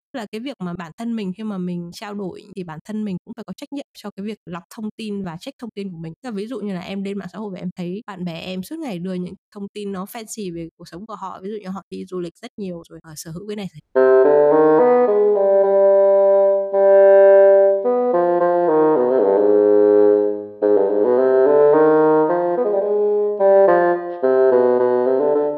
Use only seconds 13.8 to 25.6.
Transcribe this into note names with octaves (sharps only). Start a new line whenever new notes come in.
C3
D3
D#3
B3
G#3
G3
G3
G3
B3
F3
F3
D#3
B2
C3
G#2
G2
G#2
G#2
G2
G#2
B2
C3
D3
D#3
F3
B3
G#3
G3
G#3
G3
F3
C3
B2
B2
C3
D3
D3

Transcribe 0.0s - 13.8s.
là cái việc mà bản thân mình khi mà mình trao đổi thì bản thân mình cũng phải có trách nhiệm cho cái việc lọc thông tin và check thông tin của mình. Là ví dụ như là em lên mạng xã hội và em thấy bạn bè em suốt ngày đưa những thông tin nó fancy về cuộc sống của họ, ví dụ như họ đi du lịch rất nhiều rồi ở sở hữu cái này sở